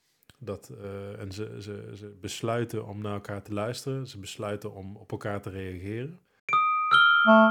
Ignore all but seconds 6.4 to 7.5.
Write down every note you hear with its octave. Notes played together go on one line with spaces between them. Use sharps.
D#6 D7
E6 F6 G7
A3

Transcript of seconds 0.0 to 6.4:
Dat, eh, en ze, ze, ze besluiten om naar elkaar te luisteren. Ze besluiten om op elkaar te reageren